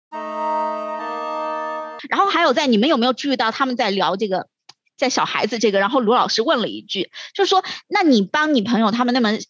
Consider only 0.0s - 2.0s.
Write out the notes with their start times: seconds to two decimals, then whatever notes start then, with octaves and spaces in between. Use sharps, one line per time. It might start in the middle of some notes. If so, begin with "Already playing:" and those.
0.12 A3 D#4 A#5
0.87 A#5
0.99 A#3 D#4 A5
1.83 A#3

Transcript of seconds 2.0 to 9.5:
然后还有在你们有没有注意到他们在聊这个？在小孩子这个，然后卢老师问了一句，就说，那你帮你朋友他们那么